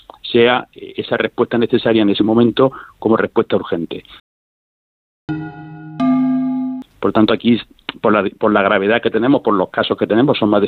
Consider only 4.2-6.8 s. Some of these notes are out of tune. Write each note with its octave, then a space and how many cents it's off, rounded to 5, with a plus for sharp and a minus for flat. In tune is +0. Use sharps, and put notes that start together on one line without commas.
D#3 +0 D#4 +0
C4 -25 G#5 +0